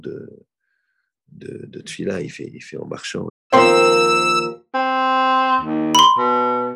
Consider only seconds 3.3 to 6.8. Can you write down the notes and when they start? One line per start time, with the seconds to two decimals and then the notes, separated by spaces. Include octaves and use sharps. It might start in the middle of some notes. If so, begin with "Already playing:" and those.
3.52 D#2 F3 C4 A#4 G5 C6 E6
4.74 C4
5.61 D#2
5.95 B5 C6
6.17 B2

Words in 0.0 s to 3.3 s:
de, de, de tfila, il fait, il fait en marchant,